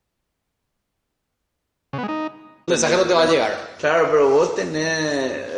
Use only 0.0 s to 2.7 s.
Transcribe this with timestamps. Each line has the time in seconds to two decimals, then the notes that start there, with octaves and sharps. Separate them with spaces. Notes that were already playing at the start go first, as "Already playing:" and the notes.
1.93 C#3
1.98 B3
2.03 G#3
2.08 D#4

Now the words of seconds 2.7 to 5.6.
mensaje no te va a llegar. Claro, pero vos tenés,